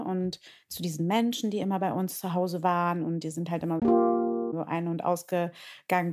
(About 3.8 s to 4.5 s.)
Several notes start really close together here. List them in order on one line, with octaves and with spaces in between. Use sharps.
A#3 G4 F4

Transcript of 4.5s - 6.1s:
so ein- und ausgegangen,